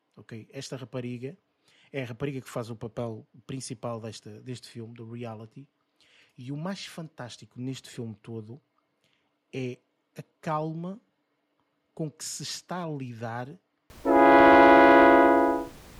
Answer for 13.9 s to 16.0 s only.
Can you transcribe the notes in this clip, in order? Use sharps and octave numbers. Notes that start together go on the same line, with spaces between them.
C#4 E4 F4 G#4 B4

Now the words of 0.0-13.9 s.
Okay? Esta rapariga é a rapariga que faz o papel principal desta, deste filme, do reality. E o mais fantástico neste filme todo é a calma com que se está a lidar